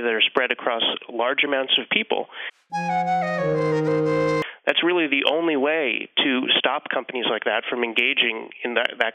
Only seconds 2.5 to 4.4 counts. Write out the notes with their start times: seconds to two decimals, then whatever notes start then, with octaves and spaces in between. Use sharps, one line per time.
2.72 F3 G#5
2.89 F#5
3.05 F#5
3.22 D#5
3.38 D#3 C#5
3.55 C5
3.72 A#4
3.83 A#4
3.87 C5
4.04 C5